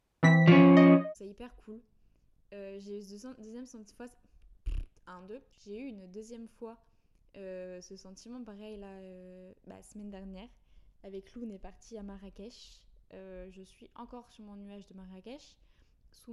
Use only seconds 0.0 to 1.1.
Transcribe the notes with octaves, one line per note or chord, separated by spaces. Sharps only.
E3 C4 B6
F3 C#4
D#5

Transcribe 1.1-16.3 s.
ça hyper cool. Euh, j'ai eu une deuxième fois, un, deux, j'ai eu une deuxième fois euh, ce sentiment pareil la euh, bah, semaine dernière. Avec Lou, on est parti à Marrakech. je suis encore sur mon nuage de Marrakech, sous